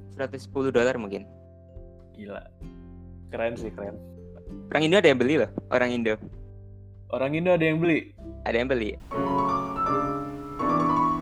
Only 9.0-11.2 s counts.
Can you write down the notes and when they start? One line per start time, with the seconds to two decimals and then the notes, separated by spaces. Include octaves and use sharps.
9.11 C#3 F#3 A3 C#4 C#6
9.26 B5
9.38 C#6
9.49 D6
9.76 E6
9.85 C#3 G#3 D4 D6
10.59 E3 B3 D4 C#6
10.69 D6
10.80 C#6
10.89 B5
10.96 C#6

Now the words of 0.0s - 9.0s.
110 dolar mungkin Gila. Keren sih, keren. orang Indo ada yang beli loh orang Indo Orang Indo ada yang beli. Ada yang beli